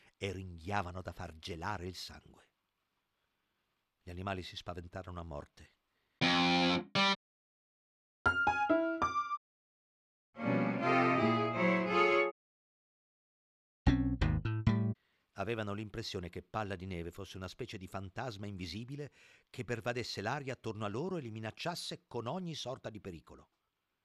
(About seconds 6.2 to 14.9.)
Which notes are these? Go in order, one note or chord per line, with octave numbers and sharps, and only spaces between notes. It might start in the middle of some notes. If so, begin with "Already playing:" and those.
F2
G3
F6
G#5
E4
D6
B2 F3 G3 A#3 C#4 D4
C3 F4 G4 A4 D#5
A#2 E4 G#4
F#3 E4 C5 C#5
F4 G#4 A4 C#5
B1 C4 C#4
G#1 D#2 G#2 B2
A2
A2 G3